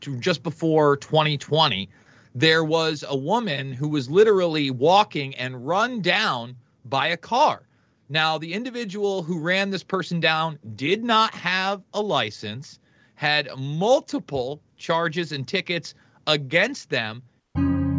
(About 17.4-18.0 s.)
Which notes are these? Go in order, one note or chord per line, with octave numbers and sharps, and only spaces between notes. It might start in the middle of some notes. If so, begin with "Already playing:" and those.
F2 C#3 F3 C#4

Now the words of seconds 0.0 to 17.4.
just before 2020. There was a woman who was literally walking and run down by a car. Now, the individual who ran this person down did not have a license, had multiple charges and tickets against them,